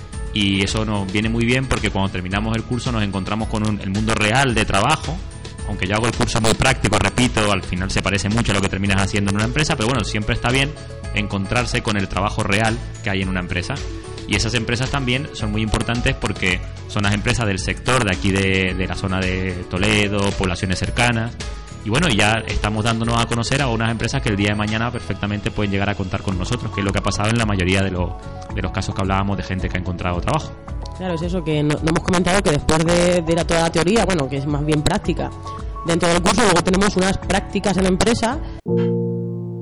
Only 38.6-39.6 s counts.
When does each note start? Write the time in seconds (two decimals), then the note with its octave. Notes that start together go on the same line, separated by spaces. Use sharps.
38.66 A#2 F3 A#3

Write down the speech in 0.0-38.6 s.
y eso nos viene muy bien porque cuando terminamos el curso nos encontramos con un- el mundo real de trabajo. Aunque yo hago el curso muy práctico, repito, al final se parece mucho a lo que terminas haciendo en una empresa, pero bueno, siempre está bien encontrarse con el trabajo real que hay en una empresa. Y esas empresas también son muy importantes porque son las empresas del sector de aquí de, de la zona de Toledo, poblaciones cercanas. Y bueno, ya estamos dándonos a conocer a unas empresas que el día de mañana perfectamente pueden llegar a contar con nosotros, que es lo que ha pasado en la mayoría de, los de los casos que hablábamos de gente que ha encontrado trabajo. Claro, es eso que no, hemos comentado que después de, de la, toda la teoría, bueno, que es más bien práctica, dentro del curso luego tenemos unas prácticas en empresa